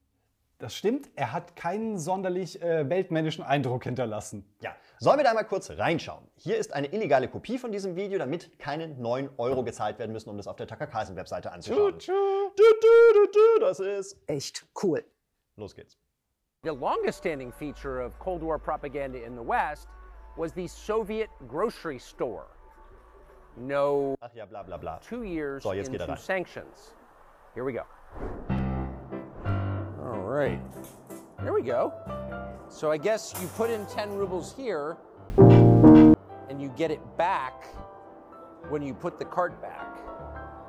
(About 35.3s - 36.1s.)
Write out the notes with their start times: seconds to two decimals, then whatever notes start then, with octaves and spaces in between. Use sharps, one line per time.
35.38 A#2 F3 C4 D#4 G4
35.83 D#3 A#3 D#4